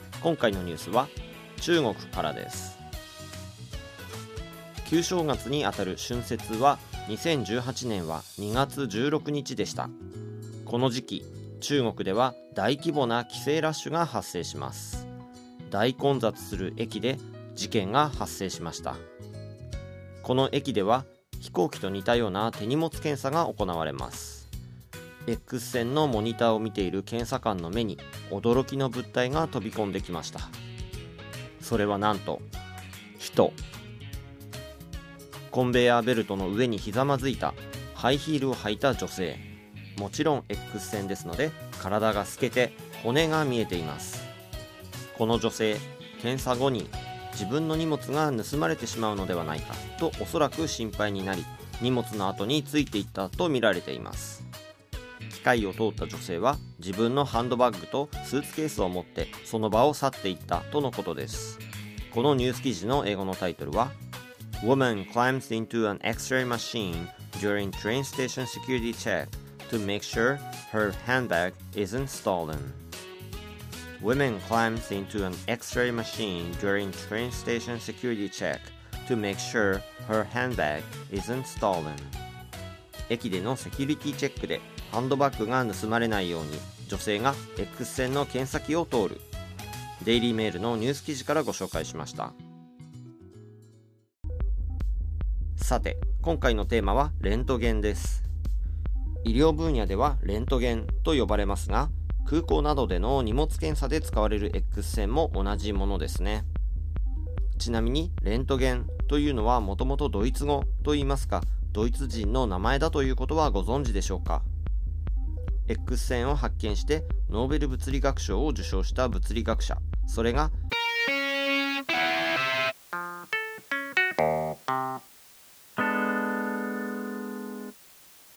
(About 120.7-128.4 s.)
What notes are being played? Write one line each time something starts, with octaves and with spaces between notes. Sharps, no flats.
A#4
C#4 C#5
E4 F#5
C5 E5
F3
A4
C#4
F#4
D#2
C3
G#3 B3 D4 A4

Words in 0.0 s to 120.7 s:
今回のニュースは中国からです。旧正月にあたる春節は 2018年は2月16日でした。この時期中国では大規模な帰省ラッシュが発生します。大混雑する駅で事件が発生しました。この駅では飛行機と似たような手荷物検査が行われます。X 線のモニターを見ている検査官の目に 驚きの物体が飛び込んできました。それはなんと人。コンベヤーベルトの上にひざまずいたハイヒールを履いた女性。もちろん X 線ですので体が透けて 骨が見えています。この女性検査後に自分の荷物が盗まれてしまうのではないかとおそらく心配になり荷物の後についていったと見られています。機械を通った女性は自分のハンドバッグとスーツケースを持ってその場を去っていったとのことです。このニュース記事の英語のタイトルは Woman climbs into an x-ray machine during train station security check to make sure her handbag isn't stolen. Women climbs into an x-ray machine during train station security check to make sure her handbag isn't stolen. 駅でのセキュリティチェックでハンドバッグが盗まれないように 女性が X 線の検査機を通る。デイリーメールのニュース記事からご紹介しました。さて今回のテーマはレントゲンです。医療分野ではレントゲンと呼ばれますが 空港などでの荷物検査で使われる X 線も同じものですね。ちなみにレントゲンというのはもともとドイツ語と言いますかドイツ人の名前だということはご存知でしょうか。X 線を発見してノーベル物理学賞を受賞した物理学者それが